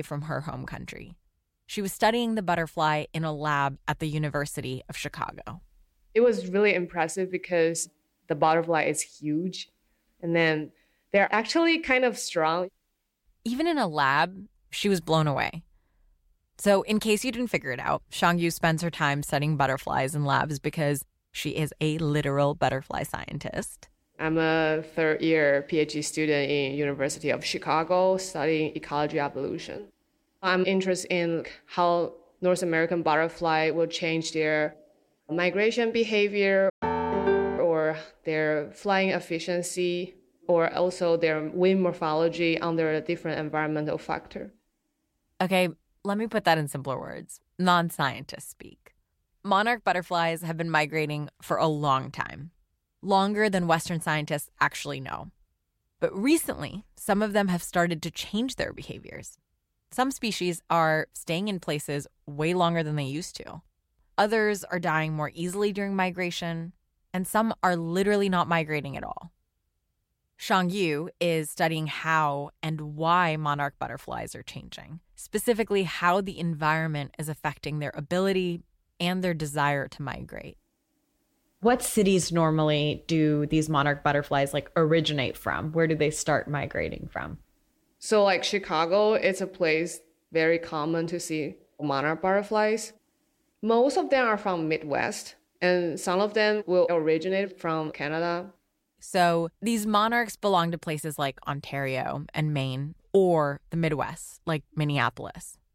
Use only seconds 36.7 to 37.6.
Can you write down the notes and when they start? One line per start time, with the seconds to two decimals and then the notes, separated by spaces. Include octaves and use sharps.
36.82 E2 A4
37.12 G3
37.26 G4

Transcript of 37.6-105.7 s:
or their flying efficiency or also their wing morphology under a different environmental factor. Okay, let me put that in simpler words, non scientists speak. Monarch butterflies have been migrating for a long time, longer than Western scientists actually know. But recently, some of them have started to change their behaviors. Some species are staying in places way longer than they used to. Others are dying more easily during migration, and some are literally not migrating at all. Shang Yu is studying how and why monarch butterflies are changing, specifically how the environment is affecting their ability and their desire to migrate. What cities normally do these monarch butterflies like originate from? Where do they start migrating from? So like Chicago, it's a place very common to see monarch butterflies. Most of them are from Midwest and some of them will originate from Canada. So these monarchs belong to places like Ontario and Maine or the Midwest, like Minneapolis.